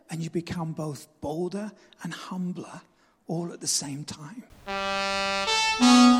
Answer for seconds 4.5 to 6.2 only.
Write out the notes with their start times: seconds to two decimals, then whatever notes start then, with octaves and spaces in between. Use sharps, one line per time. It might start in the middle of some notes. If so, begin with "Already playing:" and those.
4.68 G3
5.47 A4
5.81 B3 C#4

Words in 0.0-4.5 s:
and you become both bolder and humbler all at the same time.